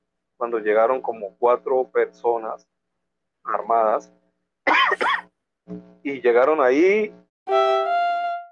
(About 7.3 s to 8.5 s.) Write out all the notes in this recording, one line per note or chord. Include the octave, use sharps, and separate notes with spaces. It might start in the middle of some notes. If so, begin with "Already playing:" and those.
G4 E5
F5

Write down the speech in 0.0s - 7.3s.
cuando llegaron como cuatro personas armadas y llegaron ahí,